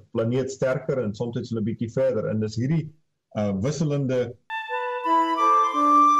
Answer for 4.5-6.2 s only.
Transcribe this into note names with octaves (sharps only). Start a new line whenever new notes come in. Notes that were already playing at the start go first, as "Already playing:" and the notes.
Already playing: A5
B4
E4 B5
A4 C5 D6
C6
D4 D6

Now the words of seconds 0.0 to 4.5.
planeet sterker en soms is hulle bietjie verder en dis hierdie uh, wisselende